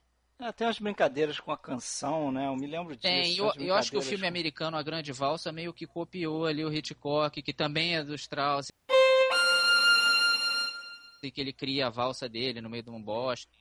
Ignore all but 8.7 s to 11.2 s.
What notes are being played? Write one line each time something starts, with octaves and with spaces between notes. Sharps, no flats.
C5
F6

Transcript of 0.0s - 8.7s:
É, tem umas brincadeiras com a canção, né? Eu me lembro disso. Tem, eu, eu acho que o filme com... americano A Grande Valsa meio que copiou ali o Hitchcock, que também é do Strauss